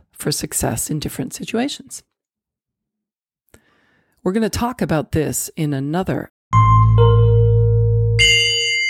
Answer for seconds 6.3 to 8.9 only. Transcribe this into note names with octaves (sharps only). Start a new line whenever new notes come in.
A1 C6
A#4
C7 F7 F#7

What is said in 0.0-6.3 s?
for success in different situations. We're going to talk about this in another